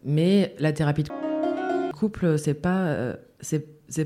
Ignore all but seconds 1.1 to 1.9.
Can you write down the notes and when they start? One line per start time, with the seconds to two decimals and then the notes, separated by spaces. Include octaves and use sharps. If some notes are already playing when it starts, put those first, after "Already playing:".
Already playing: C#4 D#4 F4
1.23 D#4
1.43 F4
1.57 F#4
1.69 F4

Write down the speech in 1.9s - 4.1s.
couple, c'est pas, c'est